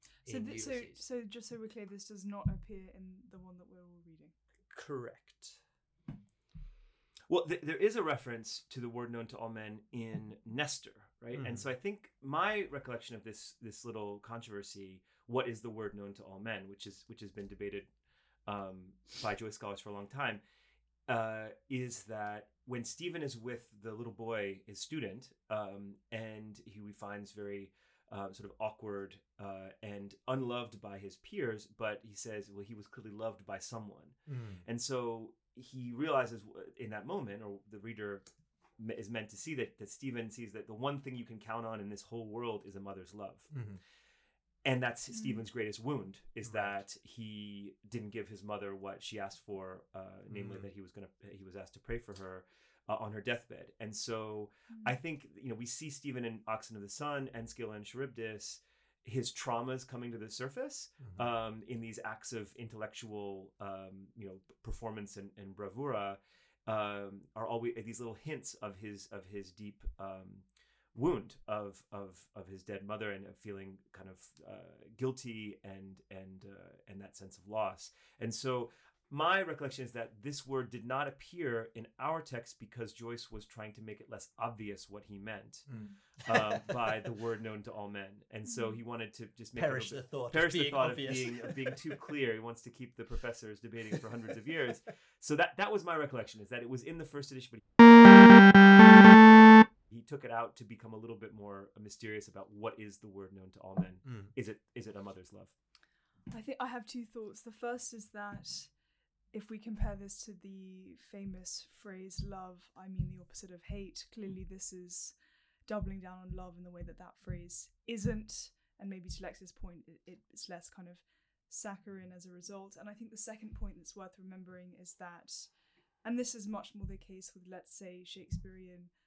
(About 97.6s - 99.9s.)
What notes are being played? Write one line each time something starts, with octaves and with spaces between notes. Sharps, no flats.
A#3
G3
G3
G3
A3
A3